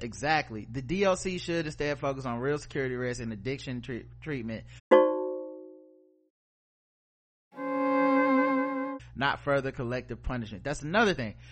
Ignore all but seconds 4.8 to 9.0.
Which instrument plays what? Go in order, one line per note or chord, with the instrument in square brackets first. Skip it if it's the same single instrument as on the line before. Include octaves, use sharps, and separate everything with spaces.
[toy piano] D#4 F#4 C5 D5 A5 C#6
[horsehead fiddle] C#4 C5